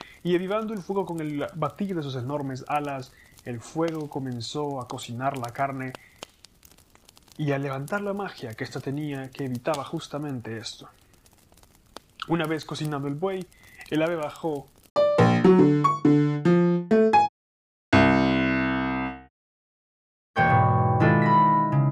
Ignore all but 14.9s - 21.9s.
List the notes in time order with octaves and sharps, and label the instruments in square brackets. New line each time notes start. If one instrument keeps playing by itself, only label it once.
[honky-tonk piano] D5
A#1
F#3
D3
C#6
D3
F3
A3
G#5
[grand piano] C2
[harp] E1 A#3 C#5 G5 C#6 G6
G#2 B2
D#3 G#3 D4 E4 F4 A4
B5 A#6 B6
C#3